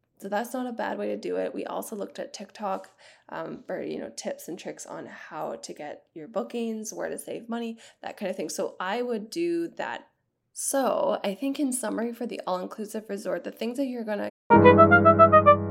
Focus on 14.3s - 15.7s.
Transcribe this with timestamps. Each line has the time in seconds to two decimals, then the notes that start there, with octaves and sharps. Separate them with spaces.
14.50 G#3 A#4
14.53 G2 E3
14.65 B4
14.78 E5
14.91 F5
15.05 E5
15.19 E5
15.33 D#5
15.46 D5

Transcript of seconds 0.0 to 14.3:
so that's not a bad way to do it we also looked at tiktok um, for you know tips and tricks on how to get your bookings where to save money that kind of thing so i would do that so, I think in summary for the all inclusive resort, the things that you're to